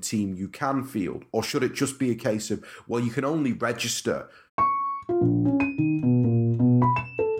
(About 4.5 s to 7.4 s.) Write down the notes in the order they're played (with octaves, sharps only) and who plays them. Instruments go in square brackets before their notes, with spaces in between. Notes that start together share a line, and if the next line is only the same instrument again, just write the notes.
[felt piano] C#6
F4
A#1
C#4
D#7
D#3
B2
A#2
B2
B5
E7
A4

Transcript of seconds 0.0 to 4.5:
team you can field or should it just be a case of well you can only register